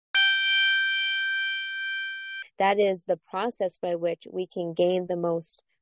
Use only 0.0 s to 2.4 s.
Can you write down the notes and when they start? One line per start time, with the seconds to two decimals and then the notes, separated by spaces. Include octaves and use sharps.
0.15 G6 D7 G7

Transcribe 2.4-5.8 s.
that is the process by which we can gain the most